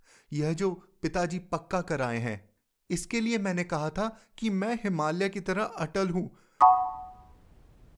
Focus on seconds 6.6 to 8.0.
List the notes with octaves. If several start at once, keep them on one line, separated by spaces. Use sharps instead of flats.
F#5 A5 B5 C#6 D#6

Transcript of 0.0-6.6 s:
यह जो पिताजी पक्का कराए हैं। इसके लिए मैंने कहा था कि मैं हिमालय की तरह अटल हूँ।